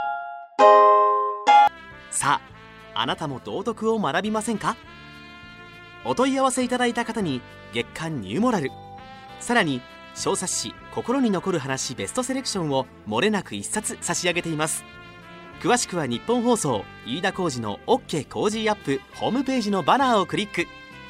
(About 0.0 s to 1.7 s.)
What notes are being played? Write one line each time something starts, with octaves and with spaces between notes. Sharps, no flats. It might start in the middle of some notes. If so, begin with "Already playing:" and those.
Already playing: F5 G#5
G#4 C5 D#5
D5 F5 G#5